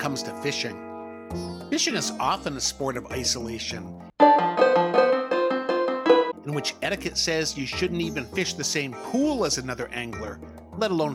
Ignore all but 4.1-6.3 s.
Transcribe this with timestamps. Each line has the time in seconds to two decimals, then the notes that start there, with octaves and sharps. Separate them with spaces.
4.20 D4 G4 D5
4.39 F3
4.57 B3 F4
4.61 C5
4.76 F3
4.94 B3 F4 C5
5.12 C4
5.31 F4 C5
5.50 C4
5.69 F4 C5
5.88 C4
6.06 E4 B4